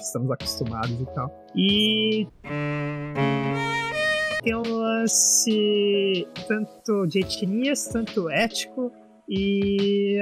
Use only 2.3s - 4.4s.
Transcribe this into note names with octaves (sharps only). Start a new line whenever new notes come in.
D3
C#3 A3
A#4
D#5